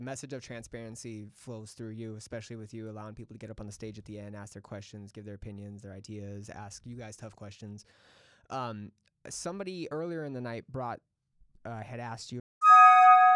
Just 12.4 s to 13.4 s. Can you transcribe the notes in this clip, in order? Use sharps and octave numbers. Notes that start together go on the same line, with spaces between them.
F#5 D#6 G#6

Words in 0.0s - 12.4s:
message of transparency flows through you, especially with you allowing people to get up on the stage at the end, ask their questions, give their opinions, their ideas, ask you guys tough questions. Um, somebody earlier in the night brought uh, had asked you,